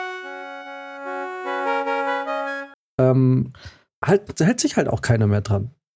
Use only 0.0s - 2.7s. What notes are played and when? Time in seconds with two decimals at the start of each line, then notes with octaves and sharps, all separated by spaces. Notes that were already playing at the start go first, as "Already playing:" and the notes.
Already playing: F#4 F#5
0.24 C#4
0.65 C#4
1.05 F#4
1.45 C#4 B4
1.66 A#4
1.86 C#4 A#4
2.06 B4
2.26 C#4 D#5
2.46 G#5